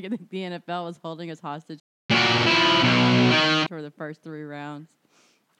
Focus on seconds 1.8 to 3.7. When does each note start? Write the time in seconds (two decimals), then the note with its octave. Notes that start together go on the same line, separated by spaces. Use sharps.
2.10 A#2 F#4
2.46 F3 E4
2.83 B1 B2
3.30 D#3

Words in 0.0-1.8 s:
like the NFL was holding us hostage